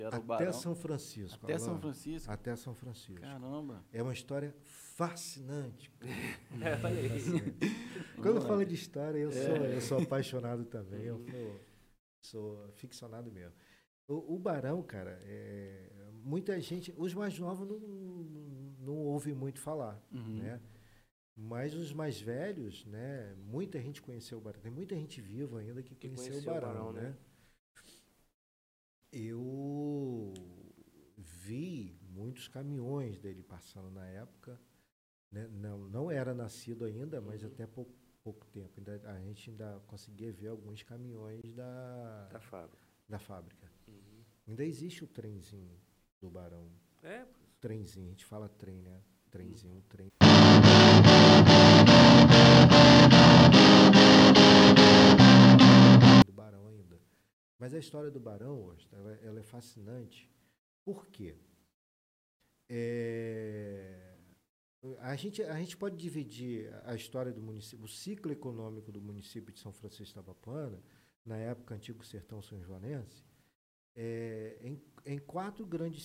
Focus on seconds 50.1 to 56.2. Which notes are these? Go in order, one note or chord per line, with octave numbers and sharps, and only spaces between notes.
G#2 E3 A3 D4 F#4
G#2 E3 A3 D4 F#4
G#2 E3 A3 D4 F#4
G#2 E3 A3 D4 F#4
E2 C3 F3 A#3 D4
E2 C3 F3 A#3 D4
E2 C3 F3 A#3 D4
E2 C3 F3 A#3 D4
G3 C4 D#4 G#4
G3 C4 D#4 G#4
G3 C4 D#4 G#4
G3 C4 D#4 G#4
B2 G3 C4
B2 G3 C4
B2 G3 C4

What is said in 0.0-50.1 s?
era até o barão. Até São Francisco. Até São Francisco? Até São Francisco. Caramba. É uma história fascinante. é, falei. Quando fala de história, eu, sou, é. eu sou apaixonado também. Eu sou Sou ficcionado mesmo. O, o Barão, cara, é, muita gente, os mais novos não, não, ouvem muito falar, uhum. né? Mas os mais velhos, né? Muita gente conheceu o Barão. Tem muita gente viva ainda que, que conheceu, conheceu, o Barão, o Barão né? né? Eu vi muitos caminhões dele passando na época. Né? Não, não era nascido ainda, mas uhum. até pouco pouco tempo. Ainda, a gente ainda conseguia ver alguns caminhões da, da fábrica. Da fábrica. Uhum. Ainda existe o trenzinho do Barão. É? Trenzinho, a gente fala trem, né? Trenzinho, uhum. o trem